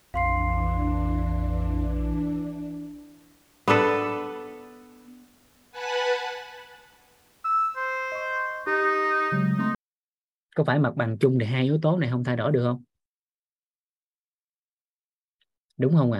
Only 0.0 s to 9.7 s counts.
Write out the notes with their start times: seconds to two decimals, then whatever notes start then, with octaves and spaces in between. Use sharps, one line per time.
0.14 A#1 F2 E3 D4 F5 C6 C7
3.68 B3 D4 A4 B4
5.71 B4 F#5 G#5 A5 B5 F#6
7.45 E6
7.77 C5
8.12 D#5 C#6
8.67 D#4 G4
9.32 C#3 F#3 G#3
9.59 A3 C4 D#4 C6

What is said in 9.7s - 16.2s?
Có phải mặt bằng chung thì hai yếu tố này không thay đổi được không? Đúng không ạ?